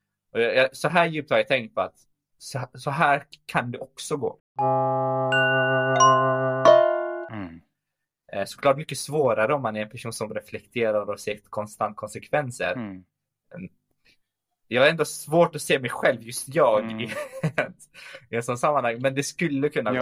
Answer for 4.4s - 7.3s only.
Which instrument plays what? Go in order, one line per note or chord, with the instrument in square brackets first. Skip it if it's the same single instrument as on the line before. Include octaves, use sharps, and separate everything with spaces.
[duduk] C3 [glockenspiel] G#5
[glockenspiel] F#6 F7
[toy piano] F5 C6
[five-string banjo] F4 D#5 [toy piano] E5 B5 C#6